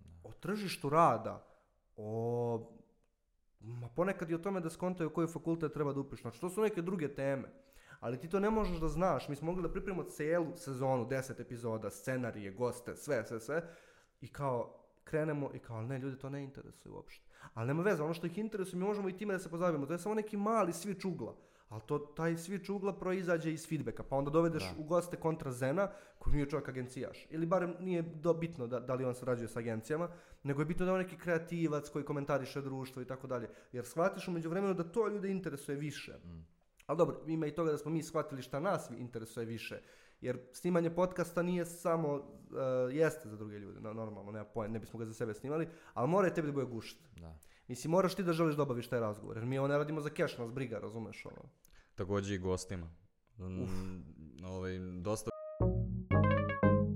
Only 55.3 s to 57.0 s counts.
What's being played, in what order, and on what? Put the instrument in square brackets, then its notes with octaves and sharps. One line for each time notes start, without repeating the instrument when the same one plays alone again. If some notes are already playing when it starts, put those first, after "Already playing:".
Already playing: [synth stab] D#5
A#1 A2 F#3
G1 G2 D#3 G#3 C#5
C5
C#5
D5
C#5
G1 G2 D#3 G#3 C5